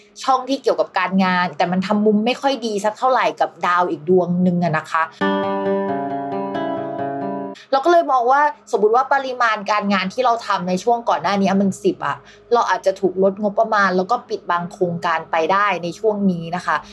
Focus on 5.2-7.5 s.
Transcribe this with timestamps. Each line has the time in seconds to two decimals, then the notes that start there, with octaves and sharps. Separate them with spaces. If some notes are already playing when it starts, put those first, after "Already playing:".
5.21 G3 D4
5.43 G3
5.66 G3
5.88 C#3
6.10 C#3
6.32 G3
6.54 C#3 E4
6.77 C#3
6.99 C#3
7.21 G3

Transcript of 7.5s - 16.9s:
เราก็เลยมองว่าสมมติว่าปริมาณการงานที่เราทำในช่วงก่อนหน้านี้มันสิบอะเราอาจจะถูกลดงบประมาณ แล้วก็ปิดบางโครงการไปได้ในช่วงนี้นะคะ